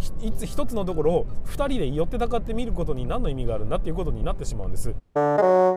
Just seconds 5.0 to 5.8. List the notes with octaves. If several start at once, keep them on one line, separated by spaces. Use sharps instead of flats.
D3
G#3
F#3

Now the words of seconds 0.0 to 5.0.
一つのところを2人で寄ってたかって見ることに何の意味があるんだっていうことになってしまうんです。